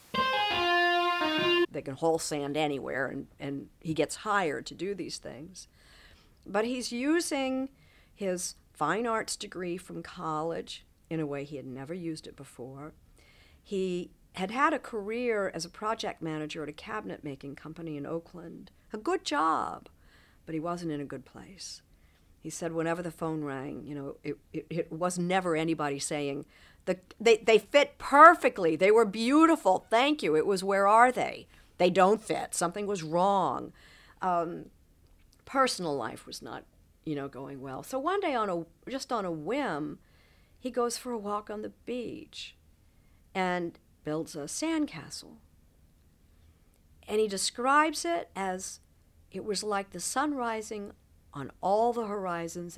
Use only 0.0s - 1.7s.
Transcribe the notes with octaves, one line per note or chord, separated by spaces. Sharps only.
C5
G#4
F4
D#4
F4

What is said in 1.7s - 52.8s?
they can haul sand anywhere and, and he gets hired to do these things. But he's using his fine arts degree from college in a way he had never used it before. He had had a career as a project manager at a cabinet making company in Oakland, a good job, but he wasn't in a good place. He said whenever the phone rang, you know, it, it, it was never anybody saying, the, they, they fit perfectly. They were beautiful. Thank you. It was, where are they? They don't fit. Something was wrong. Um, personal life was not, you know, going well. So one day, on a just on a whim, he goes for a walk on the beach, and builds a sandcastle. And he describes it as it was like the sun rising on all the horizons